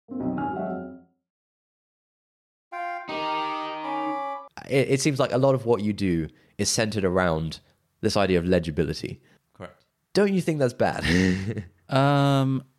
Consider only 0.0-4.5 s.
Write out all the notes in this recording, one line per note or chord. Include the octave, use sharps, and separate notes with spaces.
A#3 C4
B1 F2
G#1 C#4 G#5 F6
F#3 G#3 C#5 D#5 E5 F#5
F2
F4 F5 G5
D#4 G4 A#4 D#6
C#4 B5 D6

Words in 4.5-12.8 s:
it seems like a lot of what you do is centered around this idea of legibility. Don't you think that's bad? Um,